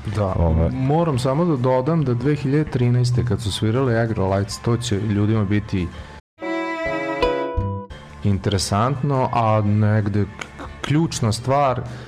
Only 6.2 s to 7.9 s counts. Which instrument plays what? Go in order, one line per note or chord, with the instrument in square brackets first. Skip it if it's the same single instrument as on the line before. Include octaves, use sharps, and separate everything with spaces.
[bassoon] F#3 [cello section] E4
[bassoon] C#3 [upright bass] E3
[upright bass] C#4 F4 [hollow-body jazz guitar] B4
[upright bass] G2 G3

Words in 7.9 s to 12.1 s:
interesantno, a negde ključna stvar